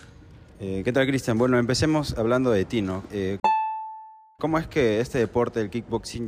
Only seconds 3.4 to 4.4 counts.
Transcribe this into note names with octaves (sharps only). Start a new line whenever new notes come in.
A5